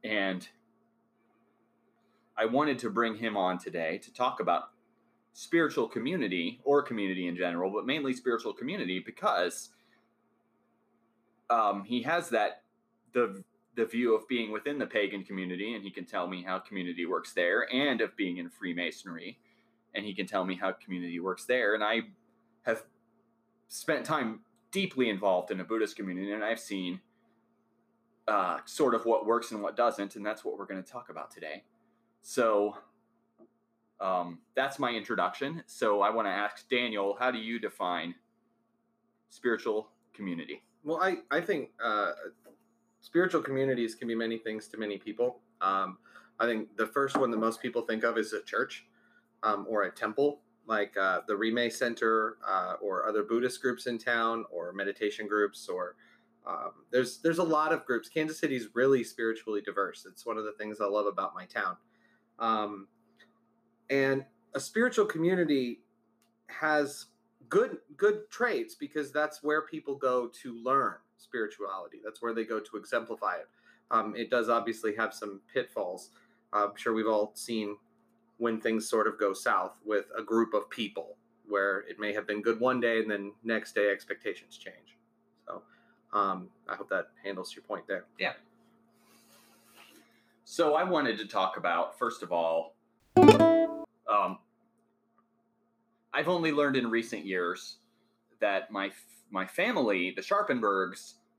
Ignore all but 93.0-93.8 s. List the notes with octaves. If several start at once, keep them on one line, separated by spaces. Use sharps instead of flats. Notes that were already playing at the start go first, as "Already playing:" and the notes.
F#4
D4
A4
D5
E4